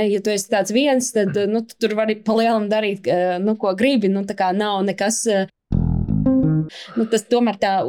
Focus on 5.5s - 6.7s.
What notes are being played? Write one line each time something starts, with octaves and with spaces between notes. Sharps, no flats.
E1
G#1
C4
D#3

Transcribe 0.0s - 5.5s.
ja tu esi tāds viens, tad nu, tu tur vari palielam darīt, nu, ko gribi. Nu, tā kā nav nekas,